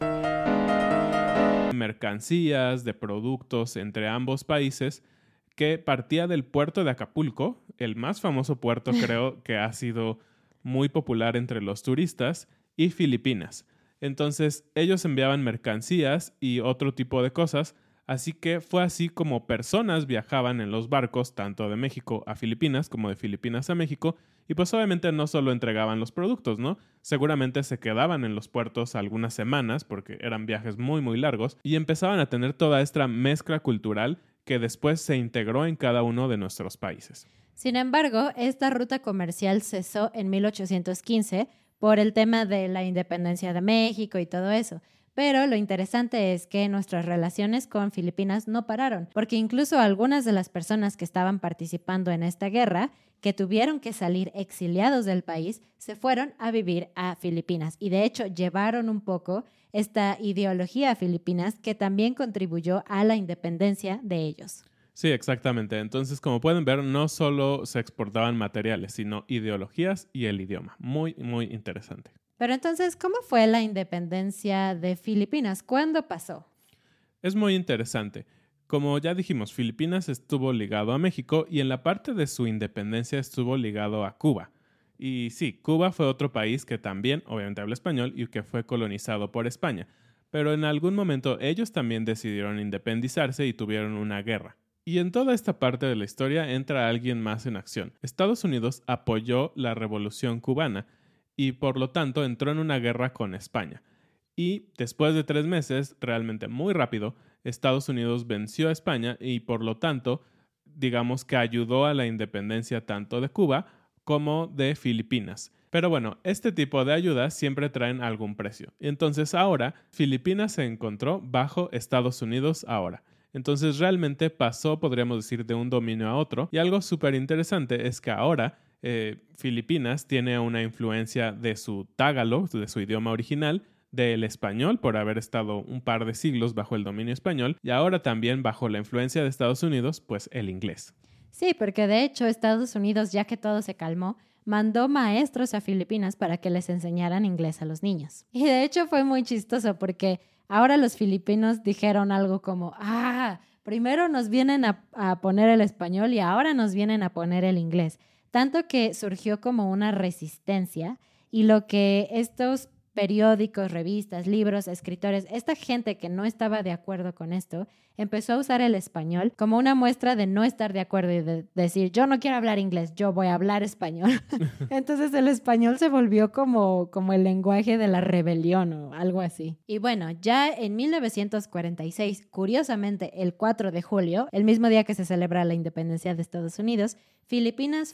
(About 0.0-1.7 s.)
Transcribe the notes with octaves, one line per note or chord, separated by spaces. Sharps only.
D#3 E5
D#5 F5
G#3 B3 D4
D#5 F5
D#5
D#3 E5
D#5 F5
D#5
G#3 B3 D4 E5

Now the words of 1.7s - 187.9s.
mercancías, de productos entre ambos países que partía del puerto de Acapulco, el más famoso puerto creo que ha sido muy popular entre los turistas, y Filipinas. Entonces ellos enviaban mercancías y otro tipo de cosas, así que fue así como personas viajaban en los barcos tanto de México a Filipinas como de Filipinas a México, y pues obviamente no solo entregaban los productos, ¿no? Seguramente se quedaban en los puertos algunas semanas porque eran viajes muy muy largos y empezaban a tener toda esta mezcla cultural que después se integró en cada uno de nuestros países. Sin embargo, esta ruta comercial cesó en 1815 por el tema de la independencia de México y todo eso. Pero lo interesante es que nuestras relaciones con Filipinas no pararon, porque incluso algunas de las personas que estaban participando en esta guerra, que tuvieron que salir exiliados del país, se fueron a vivir a Filipinas y de hecho llevaron un poco esta ideología a Filipinas que también contribuyó a la independencia de ellos. Sí, exactamente. Entonces, como pueden ver, no solo se exportaban materiales, sino ideologías y el idioma. Muy, muy interesante. Pero entonces, ¿cómo fue la independencia de Filipinas? ¿Cuándo pasó? Es muy interesante. Como ya dijimos, Filipinas estuvo ligado a México y en la parte de su independencia estuvo ligado a Cuba. Y sí, Cuba fue otro país que también, obviamente, habla español y que fue colonizado por España. Pero en algún momento ellos también decidieron independizarse y tuvieron una guerra. Y en toda esta parte de la historia entra alguien más en acción. Estados Unidos apoyó la revolución cubana y por lo tanto entró en una guerra con España. Y después de tres meses, realmente muy rápido, Estados Unidos venció a España y por lo tanto, digamos que ayudó a la independencia tanto de Cuba como de Filipinas. Pero bueno, este tipo de ayudas siempre traen algún precio. Entonces ahora, Filipinas se encontró bajo Estados Unidos ahora. Entonces realmente pasó, podríamos decir, de un dominio a otro. Y algo súper interesante es que ahora eh, Filipinas tiene una influencia de su tágalo, de su idioma original, del español por haber estado un par de siglos bajo el dominio español y ahora también bajo la influencia de Estados Unidos, pues el inglés. Sí, porque de hecho Estados Unidos, ya que todo se calmó, mandó maestros a Filipinas para que les enseñaran inglés a los niños. Y de hecho fue muy chistoso porque ahora los filipinos dijeron algo como, ah, Primero nos vienen a, a poner el español y ahora nos vienen a poner el inglés. Tanto que surgió como una resistencia y lo que estos periódicos, revistas, libros, escritores, esta gente que no estaba de acuerdo con esto, empezó a usar el español como una muestra de no estar de acuerdo y de decir, yo no quiero hablar inglés, yo voy a hablar español. Entonces el español se volvió como, como el lenguaje de la rebelión o algo así. Y bueno, ya en 1946, curiosamente el 4 de julio, el mismo día que se celebra la independencia de Estados Unidos, Filipinas